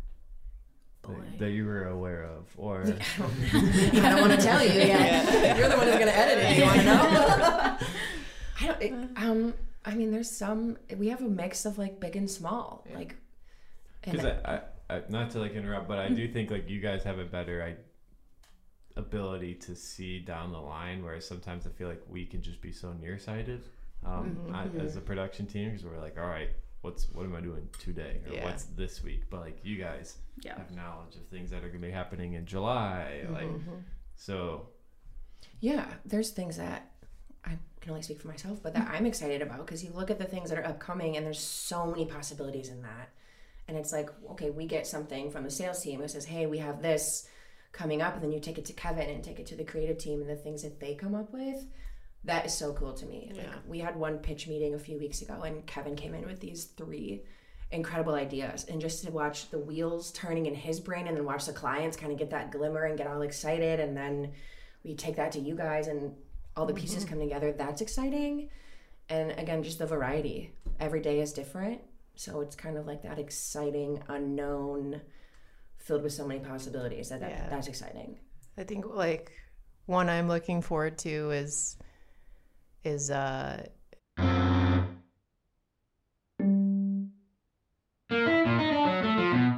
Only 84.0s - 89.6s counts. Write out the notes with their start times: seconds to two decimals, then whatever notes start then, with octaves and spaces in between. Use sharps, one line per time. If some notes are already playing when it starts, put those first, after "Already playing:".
84.18 F#2 C4
86.39 G3
88.11 A#3
88.26 E4
88.45 A#2
88.58 D#4
88.72 D4
88.85 F#3
89.03 A3
89.18 F3
89.32 B2